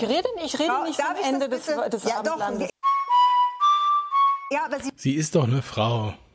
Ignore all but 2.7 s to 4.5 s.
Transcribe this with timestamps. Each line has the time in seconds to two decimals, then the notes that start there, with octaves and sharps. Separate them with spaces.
2.84 C#6
3.09 B5
3.61 D6
4.12 C#6